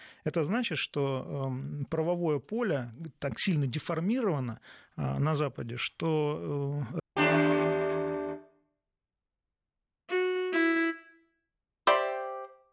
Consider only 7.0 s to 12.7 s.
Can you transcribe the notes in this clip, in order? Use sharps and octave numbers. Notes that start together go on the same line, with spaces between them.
D#2 D4 G4
F#4
E4
G4 C5 D5 E5 G5